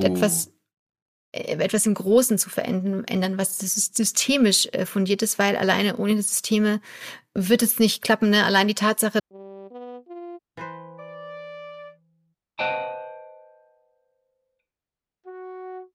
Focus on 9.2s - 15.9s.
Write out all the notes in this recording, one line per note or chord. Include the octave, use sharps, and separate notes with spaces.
G3
B3
F4
E3 B4 C5
D5
B4 C5 D#5 F#5 G5 A5
F#4